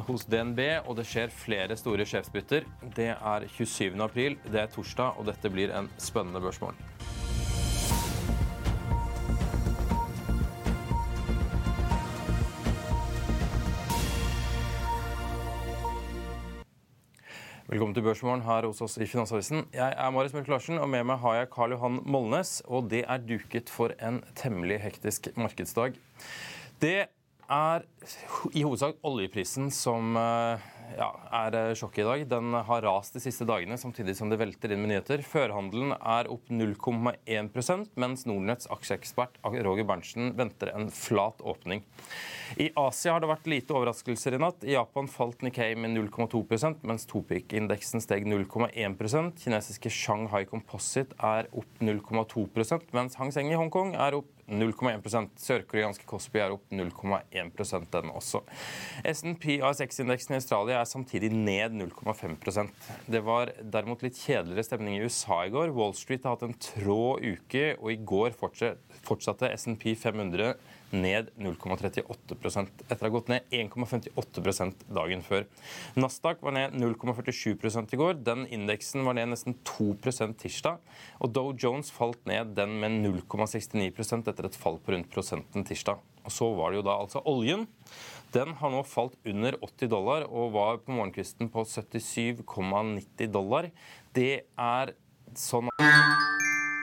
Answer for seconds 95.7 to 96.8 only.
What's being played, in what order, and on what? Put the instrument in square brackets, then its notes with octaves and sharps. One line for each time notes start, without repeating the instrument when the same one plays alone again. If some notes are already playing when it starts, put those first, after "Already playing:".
Already playing: [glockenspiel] E6
[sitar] D3
[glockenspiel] G6
G6
A6
D7
C7
D7
C7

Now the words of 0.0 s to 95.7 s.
hos DNB, og det skjer flere store sjefsbytter. Det er 27. april, det er torsdag, og dette blir en spennende børsmorgen. Velkommen til Børsmorgen her hos oss i Finansavisen. Jeg er Marius Mørk Larsen, og med meg har jeg Karl Johan Molnes. Og det er duket for en temmelig hektisk markedsdag. Det er i hovedsak oljeprisen som eh, ja, er eh, sjokket i dag. Den har rast de siste dagene, samtidig som det velter inn med nyheter. Førhandelen er opp 0,1% mens Nordnetts aksjeekspert Roger Berntsen venter en flat åpning. I Asia har det vært lite overraskelser i natt. I Japan falt Nikkei med 0,2% mens Topic-indeksen steg 0,1% Kinesiske Shanghai Composite er opp 0,2% mens Hang Seng i Hongkong er opp 0,1% Sørkoreanske Kospi er opp 0,1% den også. SNP ASX-indeksen i Australia er samtidig ned 0,5% Det var derimot litt kjedeligere stemning i USA i går. Wall Street har hatt en trå uke, og i går fortsatte SNP 500 ned 0,38 etter å ha gått ned 1,58% dagen før. Nasdaq var ned 0,47 i går. Den indeksen var ned nesten 2% tirsdag. Og Dow Jones falt ned den med 0,69% etter et fall på rundt prosenten tirsdag. Og Så var det jo da altså oljen. Den har nå falt under 80 dollar og var på morgenkvisten på 77,90 dollar. Det er sånn